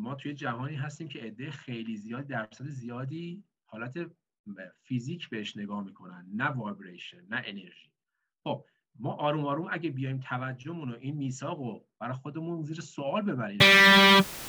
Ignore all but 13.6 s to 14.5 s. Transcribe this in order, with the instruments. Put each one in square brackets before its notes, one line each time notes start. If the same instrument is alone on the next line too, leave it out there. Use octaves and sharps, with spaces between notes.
[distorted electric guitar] G3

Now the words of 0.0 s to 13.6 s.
ما توی جهانی هستیم که عده خیلی زیاد درصد زیادی حالت فیزیک بهش نگاه می‌کنن. نه وایبریشن نه انرژی. خب ما آروم آروم اگه بیایم توجهمون و این میثاق رو برای خودمون زیر سوال ببریم.